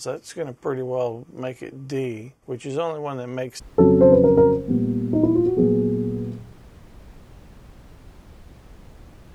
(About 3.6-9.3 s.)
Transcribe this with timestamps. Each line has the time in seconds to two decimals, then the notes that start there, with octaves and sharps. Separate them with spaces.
3.78 F2 C#3 F#3 A4
4.01 C5
4.12 B4
4.24 A#4
4.37 A#4
4.68 A#2 G3 B3
5.13 D#4
5.23 E4
5.35 F4
5.46 F#4
5.57 A#2 F#3 B3 G#4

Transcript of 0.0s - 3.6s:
That's going to pretty well make it D, which is the only one that makes